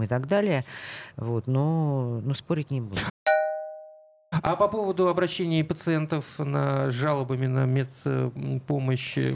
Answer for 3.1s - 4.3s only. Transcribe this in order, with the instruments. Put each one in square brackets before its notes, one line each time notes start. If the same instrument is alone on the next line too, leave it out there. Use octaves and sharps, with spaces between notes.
[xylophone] D#5 G5 F#6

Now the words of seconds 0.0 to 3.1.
и так далее. Вот, но, но спорить не буду.